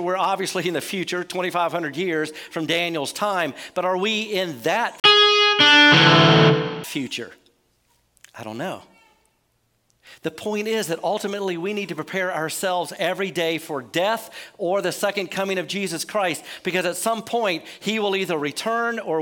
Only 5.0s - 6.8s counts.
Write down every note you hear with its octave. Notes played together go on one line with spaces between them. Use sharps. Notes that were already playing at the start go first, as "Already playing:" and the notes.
G#4
D4
D3 E3